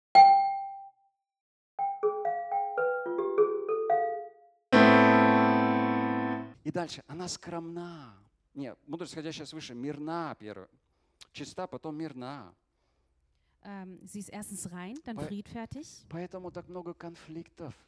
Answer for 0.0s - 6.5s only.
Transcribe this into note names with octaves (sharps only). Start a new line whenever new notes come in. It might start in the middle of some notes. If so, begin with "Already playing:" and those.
G5
G5
G#4
F5
G5
B4
F4
G4
G#4
A4
F5
A2 A3 B3 C4